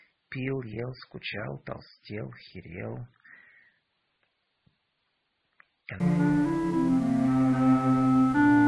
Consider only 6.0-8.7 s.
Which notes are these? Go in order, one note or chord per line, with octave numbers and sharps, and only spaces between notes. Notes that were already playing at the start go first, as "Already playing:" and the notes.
Already playing: D3 F3
D4
E4
C3 E4
C4
A#3
C4
C4
A#2 D4